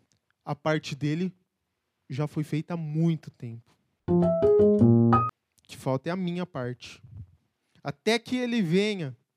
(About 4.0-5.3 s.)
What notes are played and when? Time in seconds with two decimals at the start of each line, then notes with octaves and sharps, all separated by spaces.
4.08 F3
4.22 E5
4.42 G#4
4.59 G#3
4.81 A#2
5.13 D#6